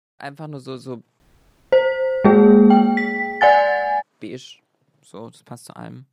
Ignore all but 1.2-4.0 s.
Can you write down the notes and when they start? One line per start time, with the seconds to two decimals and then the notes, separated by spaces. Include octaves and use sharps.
1.72 C5
2.24 G#3 A#3 G#4
2.70 G5
2.97 B6
3.41 D5 F#5 G#5 A6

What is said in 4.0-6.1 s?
beige. So, das passt zu allem.